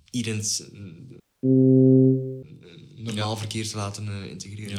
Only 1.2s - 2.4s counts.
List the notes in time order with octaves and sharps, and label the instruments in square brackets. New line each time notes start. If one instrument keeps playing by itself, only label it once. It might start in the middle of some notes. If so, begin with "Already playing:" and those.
[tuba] C3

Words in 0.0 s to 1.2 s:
iedereen's eh,